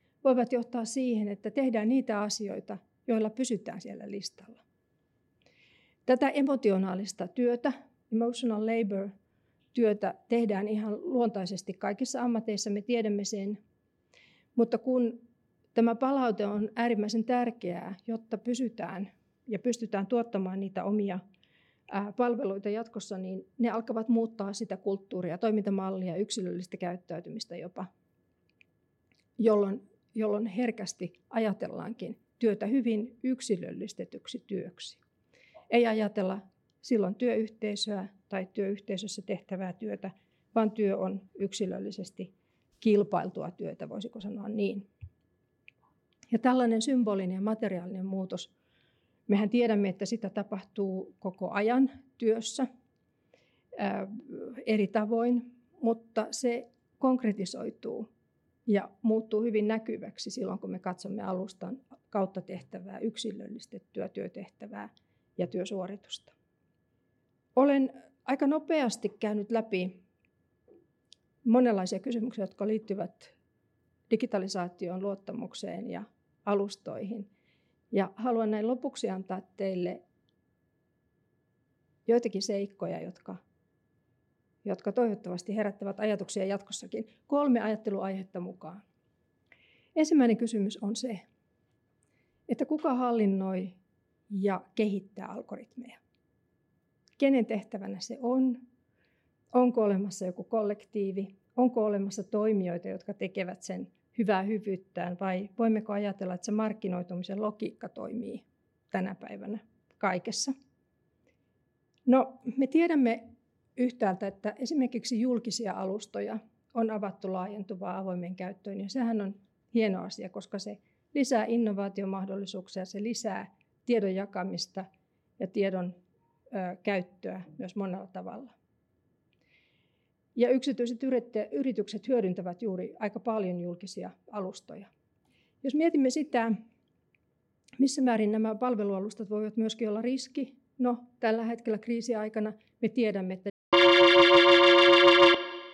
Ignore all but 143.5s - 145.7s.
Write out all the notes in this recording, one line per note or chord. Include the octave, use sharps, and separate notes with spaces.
F4 C#5 A#5 C6 D6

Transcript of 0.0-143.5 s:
voivat johtaa siihen, että tehdään niitä asioita, joilla pysytään siellä listalla. Tätä emotionaalista työtä, emotional labor, työtä tehdään ihan luontaisesti kaikissa ammateissa, me tiedämme sen. Mutta kun tämä palaute on äärimmäisen tärkeää, jotta pysytään ja pystytään tuottamaan niitä omia palveluita jatkossa, niin ne alkavat muuttaa sitä kulttuuria, toimintamallia, yksilöllistä käyttäytymistä jopa, jolloin, jolloin herkästi ajatellaankin työtä hyvin yksilöllistetyksi työksi. Ei ajatella silloin työyhteisöä tai työyhteisössä tehtävää työtä, vaan työ on yksilöllisesti kilpailtua työtä, voisiko sanoa niin. Ja tällainen symbolinen ja materiaalinen muutos, mehän tiedämme, että sitä tapahtuu koko ajan työssä ää, eri tavoin, mutta se konkretisoituu ja muuttuu hyvin näkyväksi silloin, kun me katsomme alustan kautta tehtävää yksilöllistettyä työtehtävää ja työsuoritusta. Olen aika nopeasti käynyt läpi monenlaisia kysymyksiä, jotka liittyvät digitalisaation luottamukseen ja alustoihin. Ja haluan näin lopuksi antaa teille joitakin seikkoja, jotka jotka toivottavasti herättävät ajatuksia jatkossakin. Kolme ajatteluaihetta mukaan. Ensimmäinen kysymys on se, että kuka hallinnoi ja kehittää algoritmeja. Kenen tehtävänä se on? Onko olemassa joku kollektiivi? Onko olemassa toimijoita, jotka tekevät sen hyvää hyvyyttään? Vai voimmeko ajatella, että se markkinoitumisen logiikka toimii tänä päivänä kaikessa? No, me tiedämme yhtäältä, että esimerkiksi julkisia alustoja on avattu laajentuvaa avoimen käyttöön, ja sehän on hieno asia, koska se lisää innovaatiomahdollisuuksia, se lisää tiedon jakamista ja tiedon ö, käyttöä myös monella tavalla. Ja yksityiset yritykset hyödyntävät juuri aika paljon julkisia alustoja. Jos mietimme sitä, missä määrin nämä palvelualustat voivat myöskin olla riski, no tällä hetkellä kriisiaikana me tiedämme, että